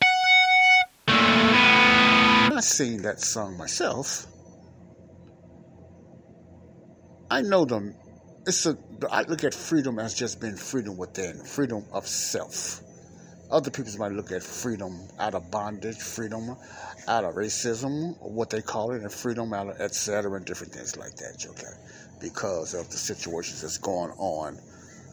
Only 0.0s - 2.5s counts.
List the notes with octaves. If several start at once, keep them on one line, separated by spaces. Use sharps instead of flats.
F#5
A#2 A3
A2 B3